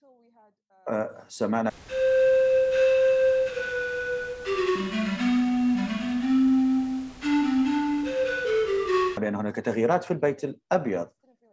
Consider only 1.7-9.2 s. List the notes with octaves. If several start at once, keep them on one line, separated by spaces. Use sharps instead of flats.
C5
C5
C5
B4
G4
F#4
F#4
G3
A3
G3
B3
G3
A3
B3
C4
D4
C4
D4
C5
B4
A4
G4
F#4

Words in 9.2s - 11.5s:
بأن هناك تغييرات في البيت الأبيض.